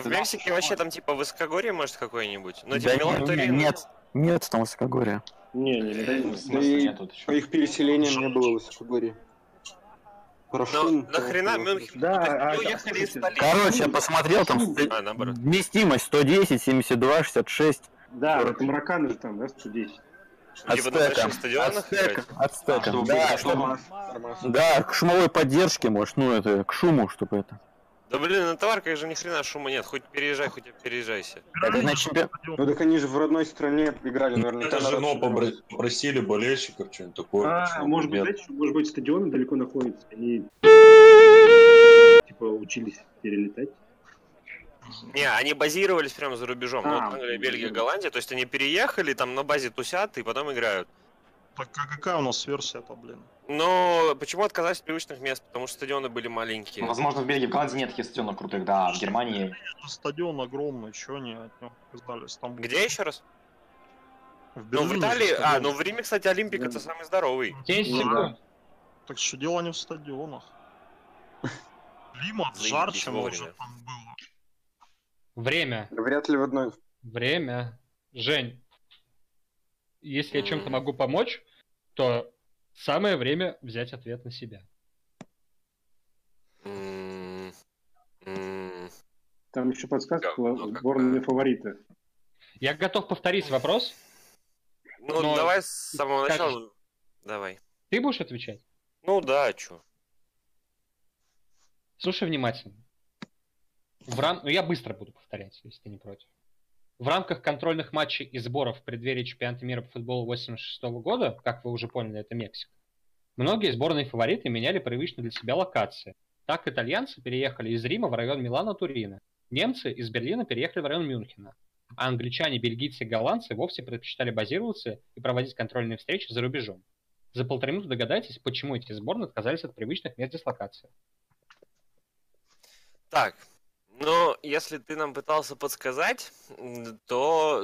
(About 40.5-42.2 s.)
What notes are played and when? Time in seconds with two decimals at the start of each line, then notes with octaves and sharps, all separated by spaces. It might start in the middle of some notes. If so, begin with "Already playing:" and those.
40.65 A4
41.49 A#4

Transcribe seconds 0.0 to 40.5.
Да. Мексике вообще там типа высокогорье, может, какое-нибудь? Ну, Да типа Милан нет, Турин. нет, нет, там высокогорье. Не, не, не. Да, не. в смысле и- нет тут еще. По их переселениям не было высокогорья. Ну, Парашют. нахрена Мюнхен? Да, Ну, а- уехали из столицы. Короче, я посмотрел, там А, вместимость 110, 72, 66. Да, это марокканы же там, да, 110. Типа Ацтека. Ацтека. Ацтека. Чтобы Да, да, шумовой поддержке, может, ну это, к шуму, чтобы это. Да блин, на товарках же ни хрена шума нет, хоть переезжай, хоть и переезжайся. Это на чемпион... Ну так они же в родной стране играли, наверняка. Это же, побро- попросили болельщиков, что-нибудь такое. А, почему может быть, знаете, может быть, стадионы далеко находятся. Они,